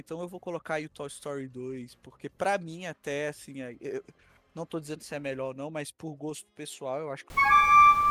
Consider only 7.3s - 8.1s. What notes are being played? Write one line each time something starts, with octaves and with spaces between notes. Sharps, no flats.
C#6
G#5
D6